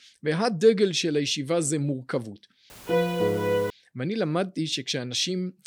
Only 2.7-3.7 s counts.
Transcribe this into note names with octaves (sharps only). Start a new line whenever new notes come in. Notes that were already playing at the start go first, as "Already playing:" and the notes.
F3 B4
G#2
B4